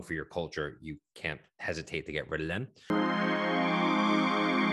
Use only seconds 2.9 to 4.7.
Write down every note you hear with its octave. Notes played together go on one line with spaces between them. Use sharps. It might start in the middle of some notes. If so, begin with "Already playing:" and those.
Already playing: F3 G#3 C4 D#4 C6
C#6
D6
C#6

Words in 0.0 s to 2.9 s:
for your culture, you can't hesitate to get rid of them.